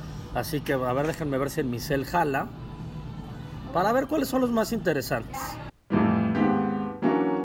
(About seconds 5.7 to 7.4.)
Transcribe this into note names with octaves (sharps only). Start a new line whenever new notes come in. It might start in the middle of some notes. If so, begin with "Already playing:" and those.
F2 A2 E3 G3
D#2 G#2 B3 C4 G4
E3 F#3 A#3 C#4 D4